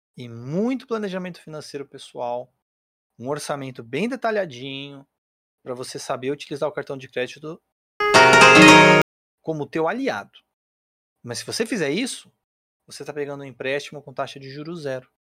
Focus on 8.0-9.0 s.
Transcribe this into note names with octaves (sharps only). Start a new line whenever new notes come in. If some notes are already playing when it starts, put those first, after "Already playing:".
Already playing: G#4
C3 F#4 A#4
A#4
G#4 C5
D#3 F#3
D#5
A#4 C#5